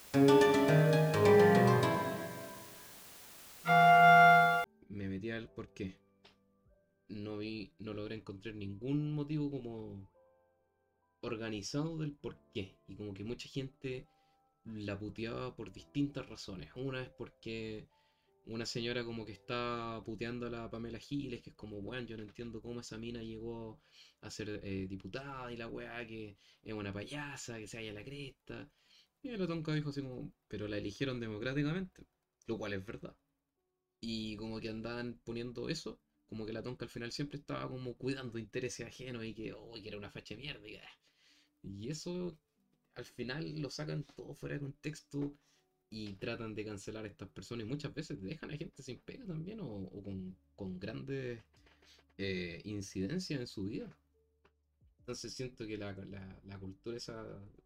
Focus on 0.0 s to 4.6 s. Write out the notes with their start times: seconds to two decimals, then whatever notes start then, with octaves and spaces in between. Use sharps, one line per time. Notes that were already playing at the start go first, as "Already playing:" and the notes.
0.14 C#3
0.28 D4
0.41 D5
0.54 E5
0.68 D#3
0.93 G#5
1.14 G#2
1.25 G3
1.39 F3
1.55 B2
1.67 C5
1.83 E4
3.66 E3 F5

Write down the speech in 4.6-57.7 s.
Me metí al por qué. No vi, no logré encontrar ningún motivo como organizado del por qué. Y como que mucha gente la puteaba por distintas razones. Una es porque una señora como que está puteando a la Pamela Giles, que es como, bueno, yo no entiendo cómo esa mina llegó a ser eh, diputada y la weá que es una payasa, que se halla la cresta. Y el Tonka dijo así como, pero la eligieron democráticamente, lo cual es verdad. Y como que andaban poniendo eso, como que la Tonka al final siempre estaba como cuidando intereses ajenos y que, oh, que era una facha mierda. Y eso al final lo sacan todo fuera de contexto y tratan de cancelar a estas personas y muchas veces dejan a gente sin pega también o, con, grandes eh, incidencias en su vida. Entonces siento que la, cultura esa